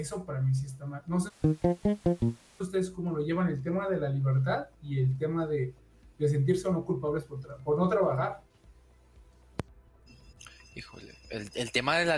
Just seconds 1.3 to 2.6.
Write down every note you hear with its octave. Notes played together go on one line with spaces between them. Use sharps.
D#3
F3
G#3
F3
A#2